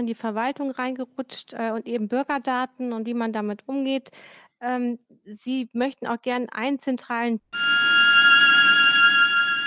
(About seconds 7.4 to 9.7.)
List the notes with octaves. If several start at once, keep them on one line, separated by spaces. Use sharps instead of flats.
F6 G#6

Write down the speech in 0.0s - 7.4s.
in die Verwaltung reingerutscht äh, und eben Bürgerdaten und wie man damit umgeht. Ähm, Sie möchten auch gern einen zentralen